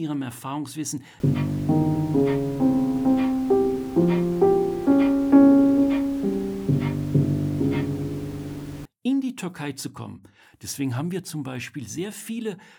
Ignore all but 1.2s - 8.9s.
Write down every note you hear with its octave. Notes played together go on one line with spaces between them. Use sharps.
G1
D#3
C#3
C4
C4
G4
F3
G4
C#4
C#4
C#4
G3
G1
G1
C#2